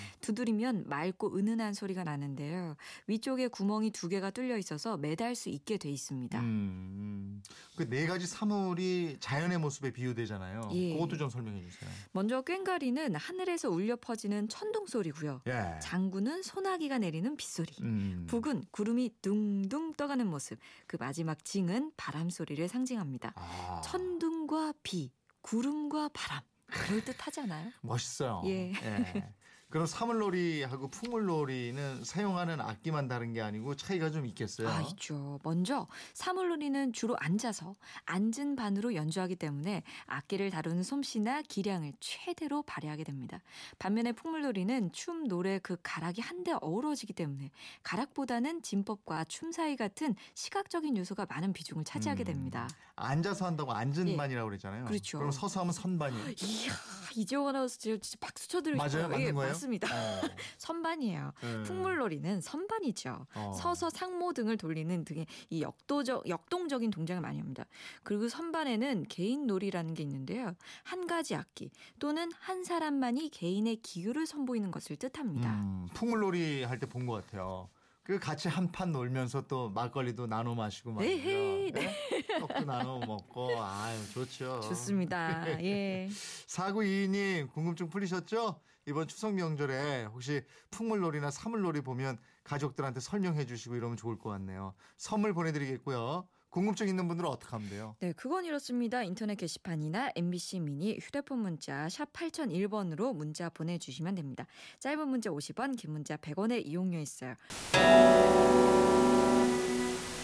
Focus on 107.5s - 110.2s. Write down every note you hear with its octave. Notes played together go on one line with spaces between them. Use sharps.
D2 E3 F#3 G3 B3 B5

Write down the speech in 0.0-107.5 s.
두드리면 맑고 은은한 소리가 나는데요. 위쪽에 구멍이 두 개가 뚫려 있어서 매달 수 있게 돼 있습니다. 음. 그네 가지 사물이 자연의 모습에 비유되잖아요. 예. 그것도 좀 설명해 주세요. 먼저 꽹가리는 하늘에서 울려 퍼지는 천둥 소리고요. 예. 장구는 소나기가 내리는 빗소리. 음. 북은 구름이 둥둥 떠가는 모습. 그 마지막 징은 바람 소리를 상징합니다. 아. 천둥과 비, 구름과 바람. 그럴 듯하잖아요. 멋있어요. 예. 그럼 사물놀이하고 풍물놀이는 사용하는 악기만 다른 게 아니고 차이가 좀 있겠어요. 아, 있죠. 먼저 사물놀이는 주로 앉아서 앉은 반으로 연주하기 때문에 악기를 다루는 솜씨나 기량을 최대로 발휘하게 됩니다. 반면에 풍물놀이는 춤, 노래 그 가락이 한데 어우러지기 때문에 가락보다는 진법과 춤 사이 같은 시각적인 요소가 많은 비중을 차지하게 음. 됩니다. 앉아서 한다고 앉은 예. 반이라고 그랬잖아요. 그렇죠. 그럼 서서 하면 선반이에요. 이야, 이재원 아나운서 진짜 진짜 박수 쳐드리고 맞아요? 맞는 예, 거예요? 맞습니다. 어. 선반이에요. 네. 풍물놀이는 선반이죠. 어. 서서 상모 등을 돌리는 등의 이 역도적 역동적인 동작을 많이 합니다. 그리고 선반에는 개인 놀이라는 게 있는데요. 한 가지 악기 또는 한 사람만이 개인의 기교를 선보이는 것을 뜻합니다. 음, 풍물놀이 할 때 본 것 같아요. 그 같이 한 판 놀면서 또 막걸리도 나눠 마시고 말이죠. 네. 네? 떡도 나눠 먹고 아유 좋죠. 좋습니다. 예. 4922님 궁금증 풀리셨죠? 이번 추석 명절에 혹시 풍물놀이나 사물놀이 보면 가족들한테 설명해 주시고 이러면 좋을 것 같네요. 선물 보내드리겠고요. 궁금증 있는 분들은 어떻게 하면 돼요? 네, 그건 이렇습니다. 인터넷 게시판이나 MBC 미니 휴대폰 문자 샵 8001번으로 문자 보내주시면 됩니다. 짧은 문자 50원, 긴 문자 100원의 이용료 있어요.